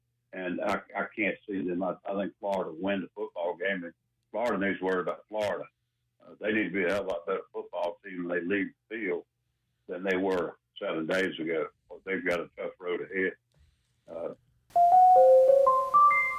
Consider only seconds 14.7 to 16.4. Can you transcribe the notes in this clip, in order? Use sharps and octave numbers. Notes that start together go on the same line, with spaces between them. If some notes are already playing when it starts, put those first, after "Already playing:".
F5
F#5
C5
C#5
C6
D6
C7